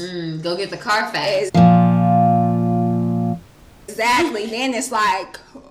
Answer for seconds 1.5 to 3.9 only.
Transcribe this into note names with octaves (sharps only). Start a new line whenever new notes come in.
A#2 F3